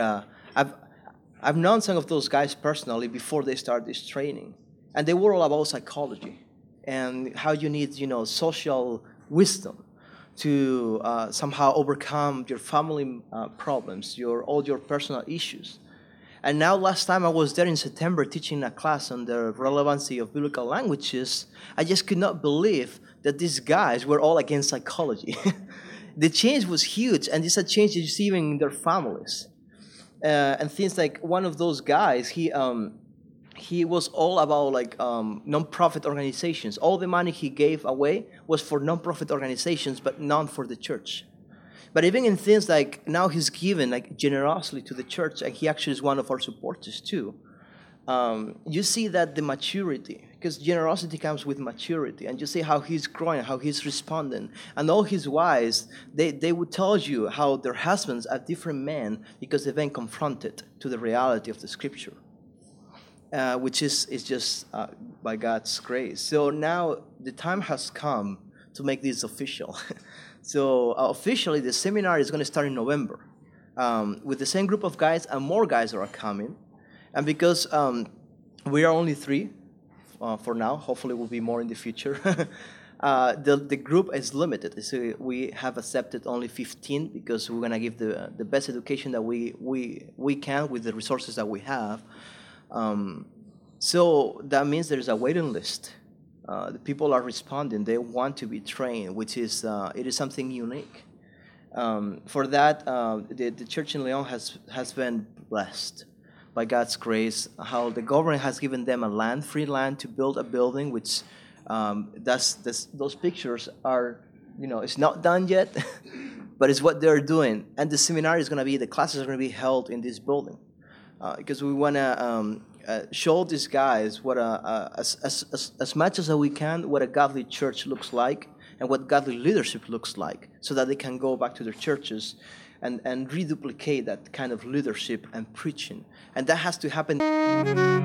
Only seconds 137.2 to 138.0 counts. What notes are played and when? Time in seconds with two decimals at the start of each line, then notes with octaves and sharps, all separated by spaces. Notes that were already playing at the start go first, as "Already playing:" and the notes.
Already playing: D#4
137.44 C#3 F#3
137.64 G#4
137.75 F#4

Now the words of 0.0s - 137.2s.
uh, I've, I've known some of those guys personally before they started this training. And they were all about psychology and how you need, you know, social wisdom to uh, somehow overcome your family uh, problems, your all your personal issues. And now, last time I was there in September teaching a class on the relevancy of biblical languages, I just could not believe that these guys were all against psychology. the change was huge, and this a change you see even in their families. Uh, and things like one of those guys, he um, he was all about like um, non-profit organizations. All the money he gave away was for non-profit organizations, but none for the church. But even in things like now he's given like generously to the church, and he actually is one of our supporters too. Um, you see that the maturity, because generosity comes with maturity, and you see how he's growing, how he's responding, and all his wives, they, they would tell you how their husbands are different men because they've been confronted to the reality of the scripture. Uh, which is, is just uh, by God's grace. So now the time has come to make this official. so uh, officially, the seminar is going to start in November um, with the same group of guys, and more guys are coming. And because um, we are only three uh, for now, hopefully, we'll be more in the future. Uh, the, the group is limited. So we have accepted only 15 because we're going to give the, the best education that we, we, we can with the resources that we have. Um, so that means there's a waiting list. Uh, the people are responding. They want to be trained, which is uh, it is something unique. Um, for that, uh, the, the church in Leon has has been blessed by God's grace. How the government has given them a land, free land, to build a building. Which um, that's, that's those pictures are, you know, it's not done yet, but it's what they're doing. And the seminar is going to be the classes are going to be held in this building because we want to um, uh, show these guys what a, uh, as, as, as much as we can what a godly church looks like and what godly leadership looks like so that they can go back to their churches and, and reduplicate that kind of leadership and preaching. And that has to happen